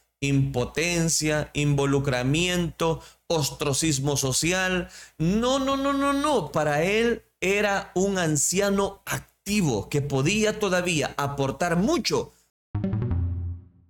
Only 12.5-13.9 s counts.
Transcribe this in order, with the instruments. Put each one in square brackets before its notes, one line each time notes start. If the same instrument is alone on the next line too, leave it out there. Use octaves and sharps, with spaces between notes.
[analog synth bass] G#2
G3
A2
B2
F2